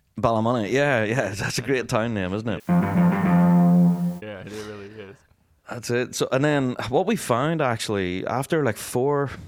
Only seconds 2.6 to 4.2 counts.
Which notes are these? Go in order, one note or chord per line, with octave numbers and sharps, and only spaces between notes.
F2
G2
F2
G2
F2